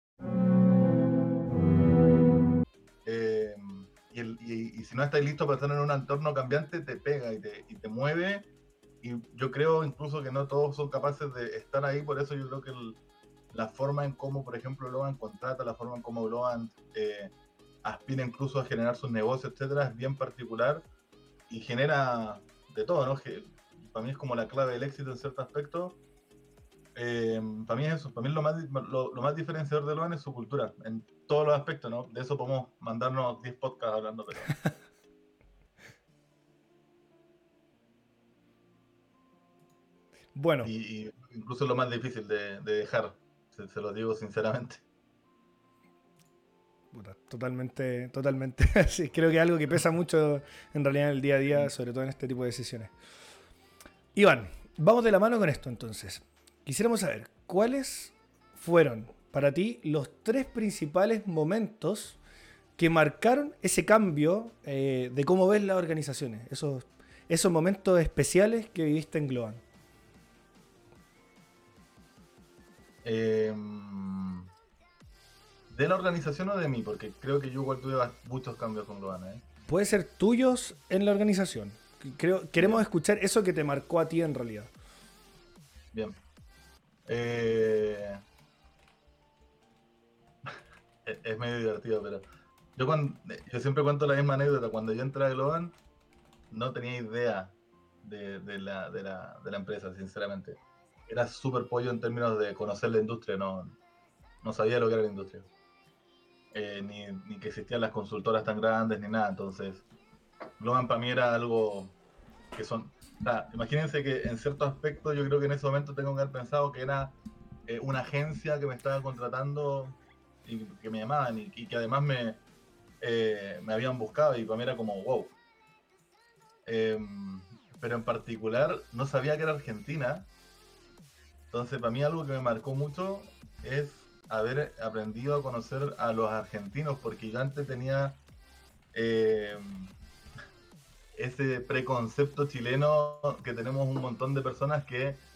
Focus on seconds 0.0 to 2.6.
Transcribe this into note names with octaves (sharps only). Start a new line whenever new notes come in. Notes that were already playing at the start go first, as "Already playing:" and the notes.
B2 F#3 A3 C4
E3
F#2 C3 E3 B3
E2
F#2